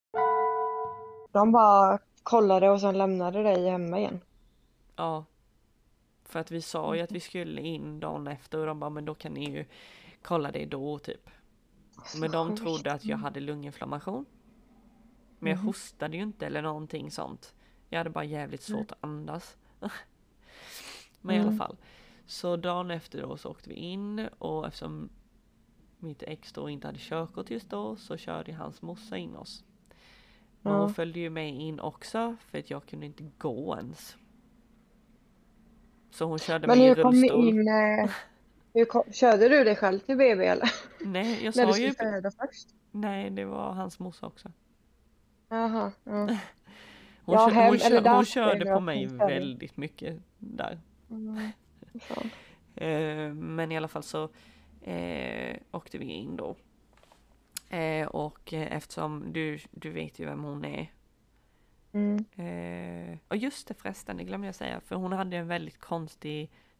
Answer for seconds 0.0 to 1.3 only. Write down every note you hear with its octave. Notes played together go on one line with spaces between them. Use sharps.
A4 F5 F#5 B5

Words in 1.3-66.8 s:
De bara kollade och sen lämnade dig hemma igen? Ja. För att vi sa ju att vi skulle in dagen efter och de bara men då kan ni ju kolla det då typ. Men de trodde att jag hade lunginflammation. Men jag mm. hostade ju inte eller någonting sånt. Jag hade bara jävligt svårt att andas. Men mm. i alla mm. fall. Så dagen efter då så åkte vi in och eftersom mitt ex då inte hade körkort just då så körde hans morsa in oss. Men hon följde ju med in också för att jag kunde inte gå ens. Så hon körde mig i rullstol. Men in, eh, hur kom, körde du dig själv till BB eller? Nej jag sa ju... Nej det var hans morsa också. Jaha. Ja. Hon, ja, hem, hon, hon, hon körde på mig väldigt mycket där. Mm, eh, men i alla fall så eh, åkte vi in då. Eh, och eftersom du, du vet ju vem hon är. Mm. Eh, och just det förresten, det glömde jag säga, för hon hade en väldigt konstig,